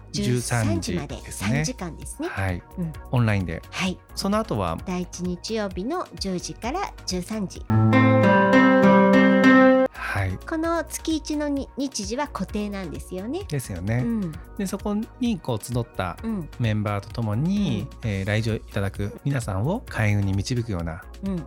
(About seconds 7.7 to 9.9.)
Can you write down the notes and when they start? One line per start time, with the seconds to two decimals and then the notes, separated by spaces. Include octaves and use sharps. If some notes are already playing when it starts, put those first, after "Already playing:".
Already playing: A2
7.93 C4
8.23 G3
8.53 C4
8.83 G3
9.13 C4
9.44 C4